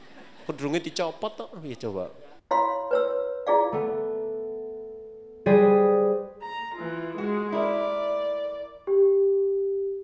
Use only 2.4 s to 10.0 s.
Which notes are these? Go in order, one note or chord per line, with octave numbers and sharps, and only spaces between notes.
E4 C#5 F5 B5 C6
B4 C#5 E6
E4 F4 G#4 D5 F5
A3 B3
G3 G#4 B4 C5 D5 D#5
A#5
E3 F4
G#3 F#4
E4 A#4 D5
G4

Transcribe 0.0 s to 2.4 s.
kerudungnya dicopot toh ya coba.